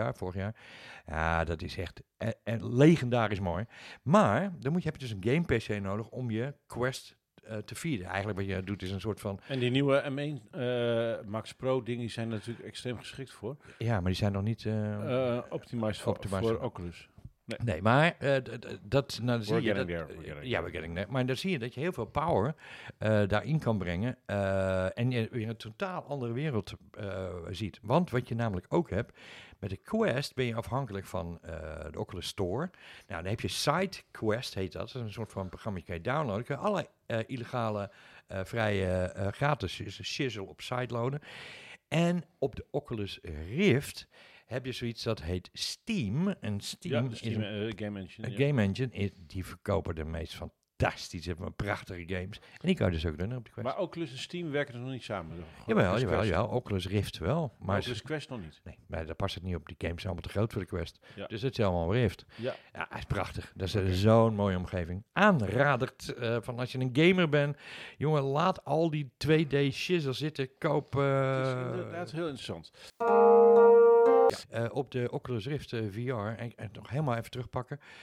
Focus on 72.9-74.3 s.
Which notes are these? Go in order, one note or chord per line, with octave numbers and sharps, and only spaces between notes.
A#3
G#3
A#3
C4